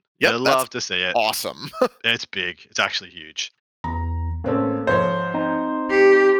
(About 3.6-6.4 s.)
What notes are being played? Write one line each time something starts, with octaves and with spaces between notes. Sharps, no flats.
E2 A#5
A1 A#3 C4 C#4 A4
G#2 F3 C5 C#5
C4 D#4
G4 C7 C#7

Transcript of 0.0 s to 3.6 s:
You that's love to see it. Awesome. It's big. It's actually huge.